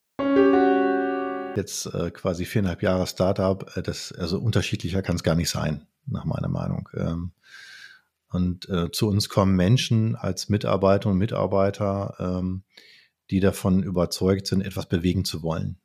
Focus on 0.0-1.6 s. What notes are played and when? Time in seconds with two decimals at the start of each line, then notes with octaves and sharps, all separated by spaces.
0.19 C#4
0.36 G4
0.53 F#4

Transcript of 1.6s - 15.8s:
jetzt äh, quasi viereinhalb Jahre Startup. Äh, das, also unterschiedlicher kann es gar nicht sein, nach meiner Meinung. Ähm, und äh, zu uns kommen Menschen als Mitarbeiterinnen und Mitarbeiter, ähm, die davon überzeugt sind, etwas bewegen zu wollen.